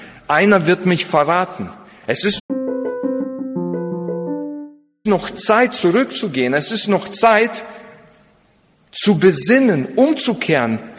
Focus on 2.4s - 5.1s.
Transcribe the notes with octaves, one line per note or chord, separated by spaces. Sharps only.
C4
B4
B4
C4
C4
C4
F3
B4
F3
B4
D4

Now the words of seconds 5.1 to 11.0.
noch Zeit zurückzugehen. Es ist noch Zeit zu besinnen, umzukehren